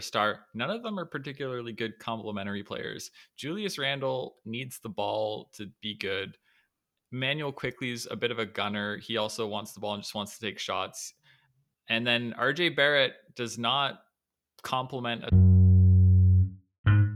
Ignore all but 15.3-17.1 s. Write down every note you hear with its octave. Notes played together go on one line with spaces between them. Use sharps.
F#2
G#2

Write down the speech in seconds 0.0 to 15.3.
a star, none of them are particularly good complementary players. Julius Randle needs the ball to be good. Manuel Quickley's a bit of a gunner. He also wants the ball and just wants to take shots. And then RJ Barrett does not complement a